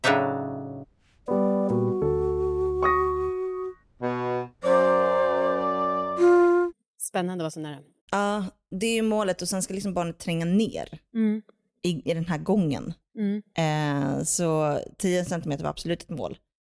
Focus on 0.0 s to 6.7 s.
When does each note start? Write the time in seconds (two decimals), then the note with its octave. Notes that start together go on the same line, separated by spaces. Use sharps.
0.04 A2 C#3 F#3 D4 D#4 E5
1.28 G3 B3 D5
1.70 A#2 F#4
2.02 D2 A4
2.83 C#6 D#6 A#6
4.01 B2
4.64 F#2 C5 D5
6.18 F4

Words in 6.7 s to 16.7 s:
Spännande att vara så nära. Ja, det är ju målet och sen ska liksom barnet tränga ner Mm. i, i den här gången. Mm. Eh, så 10 centimeter var absolut ett mål.